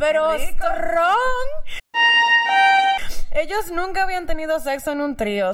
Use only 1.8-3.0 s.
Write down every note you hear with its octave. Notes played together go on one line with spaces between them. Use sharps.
A#5
G5